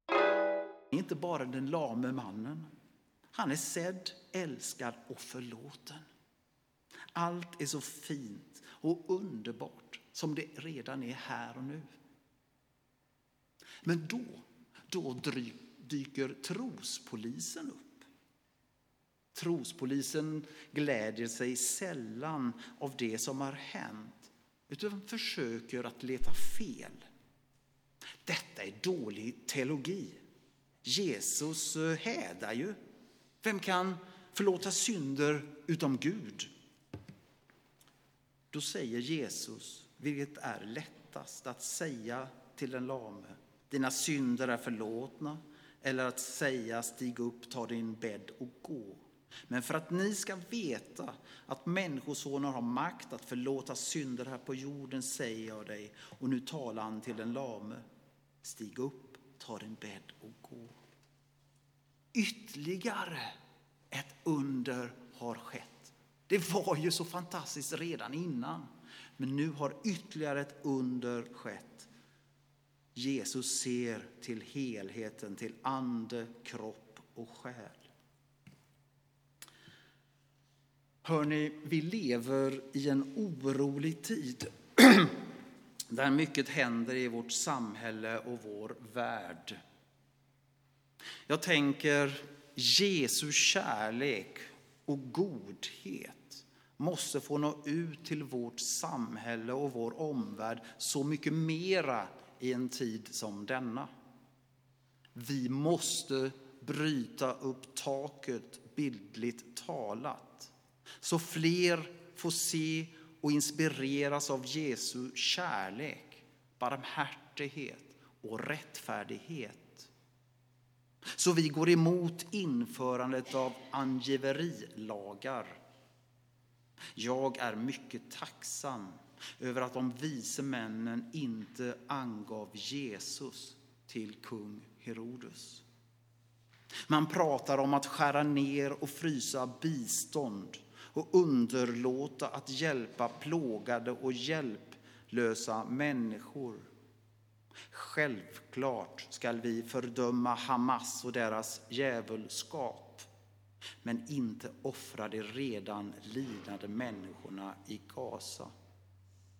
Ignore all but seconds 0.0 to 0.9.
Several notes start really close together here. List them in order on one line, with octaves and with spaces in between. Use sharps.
E4 G#4 G3 B4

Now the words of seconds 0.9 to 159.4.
inte bara den lame mannen. Han är sedd, älskad och förlåten. Allt är så fint och underbart som det redan är här och nu. Men då, då dyker trospolisen upp. Trospolisen glädjer sig sällan av det som har hänt utan försöker att leta fel. Detta är dålig teologi. Jesus eh, hädar ju vem kan förlåta synder utom Gud? Då säger Jesus, vilket är lättast, att säga till den lame, dina synder är förlåtna, eller att säga, stig upp, ta din bädd och gå. Men för att ni ska veta att Människosonen har makt att förlåta synder här på jorden säger jag dig, och nu talar han till den lame, stig upp, ta din bädd och gå ytterligare ett under har skett. Det var ju så fantastiskt redan innan. Men nu har ytterligare ett under skett. Jesus ser till helheten, till ande, kropp och själ. Hörni, vi lever i en orolig tid där mycket händer i vårt samhälle och vår värld. Jag tänker Jesu kärlek och godhet måste få nå ut till vårt samhälle och vår omvärld så mycket mera i en tid som denna. Vi måste bryta upp taket, bildligt talat, så fler får se och inspireras av Jesu kärlek, barmhärtighet och rättfärdighet så vi går emot införandet av angiverilagar. Jag är mycket tacksam över att de vise männen inte angav Jesus till kung Herodes. Man pratar om att skära ner och frysa bistånd och underlåta att hjälpa plågade och hjälplösa människor. Självklart skall vi fördöma Hamas och deras djävulskap men inte offra de redan lidande människorna i Gaza.